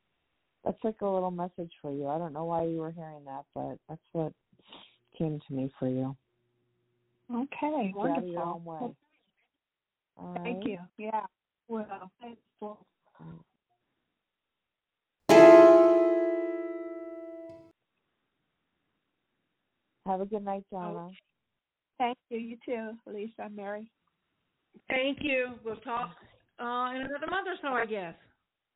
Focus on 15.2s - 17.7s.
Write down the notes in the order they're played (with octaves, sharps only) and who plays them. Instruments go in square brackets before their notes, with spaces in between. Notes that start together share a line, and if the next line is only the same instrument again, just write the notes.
[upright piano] E4 [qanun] F4 G#4 A4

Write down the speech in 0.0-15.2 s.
that's like a little message for you. I don't know why you were hearing that, but that's what came to me for you. Okay. Get out of your Wonderful. own way. Thank you. Yeah. Well, thankful.